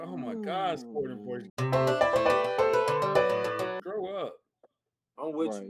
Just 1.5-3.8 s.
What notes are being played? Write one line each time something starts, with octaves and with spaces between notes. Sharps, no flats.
C3
A3 C5 E5
D4
E4 D5
A3 C5
G4 B4 D5
G4
A3 A4 C5
B4
D3
G3
F#3 B4 D5
A2
A2
F#3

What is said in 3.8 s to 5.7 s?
grow up. I'm with Right.